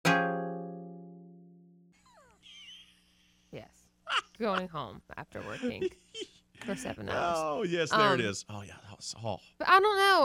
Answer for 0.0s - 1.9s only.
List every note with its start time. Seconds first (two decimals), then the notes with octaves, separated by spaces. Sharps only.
0.05 F3 C#4 G4 G#4